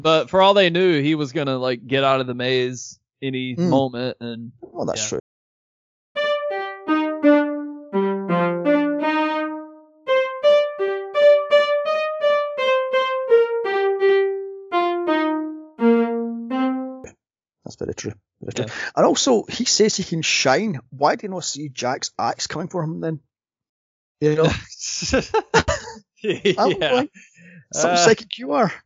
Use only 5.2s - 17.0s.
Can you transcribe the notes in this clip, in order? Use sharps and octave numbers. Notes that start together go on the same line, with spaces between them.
D5
G4
D#4
D4
G3
F3
D4
D#4
C5
D5
G4
D5
D5
D#5
D5
C5
C5
A#4
G4
G4
F4
D#4
A#3
C4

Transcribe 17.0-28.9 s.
true. That's very true. Very Yeah. And also, he says he can shine. Why do you not see Jack's axe coming for him then? You know, I'm yeah, like, some Uh, psychic you are.